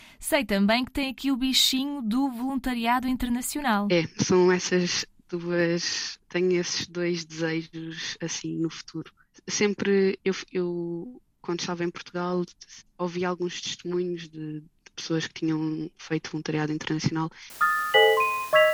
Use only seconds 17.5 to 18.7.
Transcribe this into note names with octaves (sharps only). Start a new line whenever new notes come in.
D#6 F6 A6
A4 C5 D#5 G#5 B6 F#7
C6 D#7
D#5 C#6 E6 G#6 B6 F7